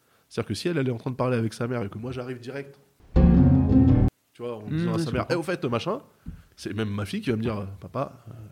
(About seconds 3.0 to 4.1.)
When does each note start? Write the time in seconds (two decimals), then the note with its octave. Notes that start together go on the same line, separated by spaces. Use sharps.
3.16 C#2 F3 F#3 A#3
3.34 F2 C#3 B3 C4
3.55 G#3
3.69 E2 A#2 C4
3.88 E1 G2 B2